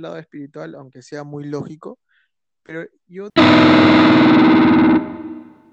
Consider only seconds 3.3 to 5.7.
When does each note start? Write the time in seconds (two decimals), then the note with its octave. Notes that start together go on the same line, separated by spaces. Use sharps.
3.38 B3 D#4 E4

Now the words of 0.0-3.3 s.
lado espiritual, aunque sea muy lógico, pero yo